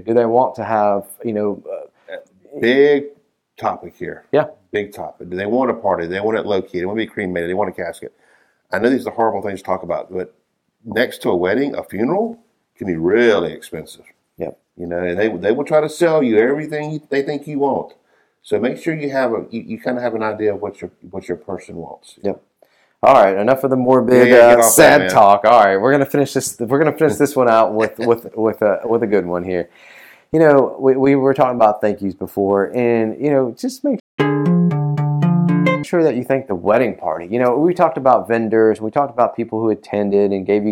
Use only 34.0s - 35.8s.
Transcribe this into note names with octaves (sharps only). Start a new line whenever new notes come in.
D3 G#4
F3
D3
D3
F3
D3
C5